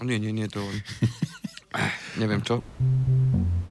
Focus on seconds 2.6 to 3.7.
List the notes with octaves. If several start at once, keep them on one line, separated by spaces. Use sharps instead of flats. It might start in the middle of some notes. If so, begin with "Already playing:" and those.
C3
C3
F2 F#3 A#3